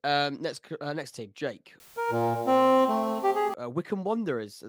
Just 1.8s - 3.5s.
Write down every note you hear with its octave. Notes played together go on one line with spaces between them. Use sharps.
A#4
A#2
C4
A3
G4
G#4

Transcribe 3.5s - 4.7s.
Uh, Wycombe Wanderers.